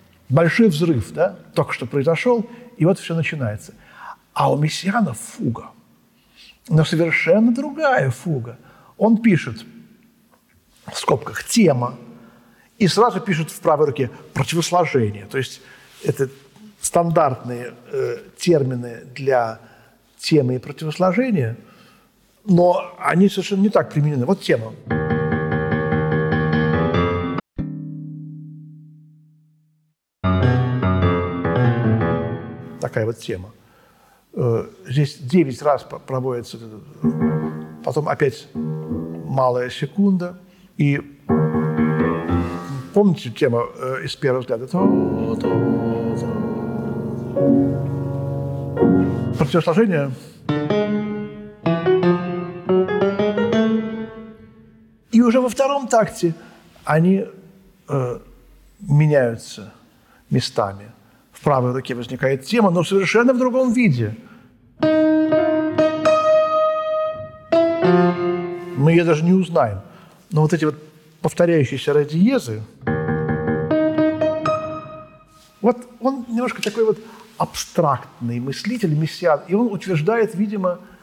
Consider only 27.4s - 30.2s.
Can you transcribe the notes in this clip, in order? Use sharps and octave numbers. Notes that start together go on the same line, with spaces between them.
D#3 G3 C4 D4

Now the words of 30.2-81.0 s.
Такая вот тема. Э, здесь 9 раз проводится, потом опять малая секунда. И помните тему э, из первого взгляда? противосложение И уже во втором такте они э, меняются местами. Правой руке возникает тема, но совершенно в другом виде. Мы ее даже не узнаем. Но вот эти вот повторяющиеся радиезы, вот он немножко такой вот абстрактный мыслитель, мессиан, и он утверждает, видимо,